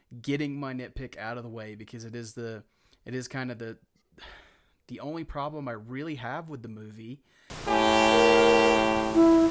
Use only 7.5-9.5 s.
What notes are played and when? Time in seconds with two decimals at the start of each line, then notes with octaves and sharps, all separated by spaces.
7.68 A2 G4 G#5
8.11 A#4
9.14 E4